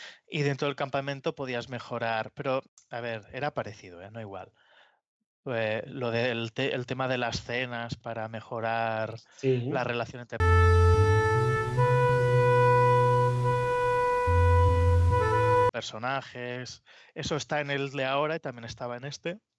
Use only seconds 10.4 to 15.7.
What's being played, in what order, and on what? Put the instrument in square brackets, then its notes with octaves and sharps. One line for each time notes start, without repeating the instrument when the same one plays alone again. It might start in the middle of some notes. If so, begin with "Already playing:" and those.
Already playing: [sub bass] F2 [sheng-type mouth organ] A4
[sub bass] G2
A2
B2
B2
[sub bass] C3 [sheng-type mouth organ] B4
[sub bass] C3
B2
[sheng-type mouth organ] B4
[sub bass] F2
G2
F2
[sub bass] A2 [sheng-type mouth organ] B4
[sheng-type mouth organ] A4
B4